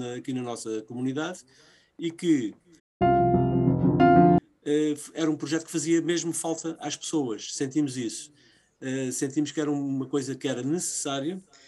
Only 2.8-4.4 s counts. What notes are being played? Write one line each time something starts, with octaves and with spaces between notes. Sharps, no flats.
C2 F4 F5
C3 F3
C2
C3 F3
F1
F2 D3 F3
F1 F4 F5
D3 F3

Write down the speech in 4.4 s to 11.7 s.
eh, era um projeto que fazia mesmo falta às pessoas, sentimos isso. Eh, sentimos que era uma coisa que era necessária